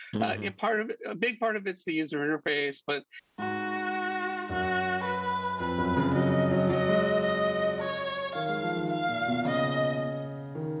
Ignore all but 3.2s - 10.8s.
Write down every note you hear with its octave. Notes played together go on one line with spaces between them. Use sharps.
G#2 F#4
F#2 F#4
B4
F2 B4
F#2
C#3
F#3 D#5
F#3
F#3 D#5
G#3
D#5
C#5
D#3 F5
G#3
F3
D#3
F5
A#2
B2
C#3 D#5
D#3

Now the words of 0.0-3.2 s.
Uh, part of it, a big part of it's the user interface, but